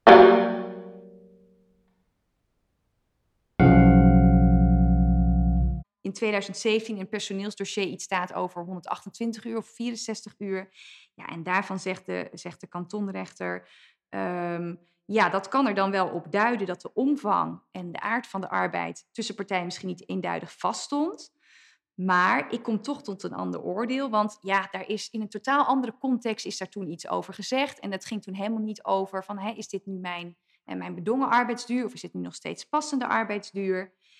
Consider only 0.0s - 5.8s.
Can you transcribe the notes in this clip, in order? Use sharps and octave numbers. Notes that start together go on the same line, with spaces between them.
F#3 G3 A#3
B1 C#3 F3 F5 F#5